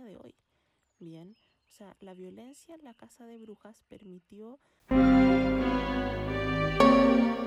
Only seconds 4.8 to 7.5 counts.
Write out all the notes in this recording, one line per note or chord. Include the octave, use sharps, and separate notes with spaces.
G#1 G3 C4 F5
B3 C#5
G4 D5
A#3 C4 C#5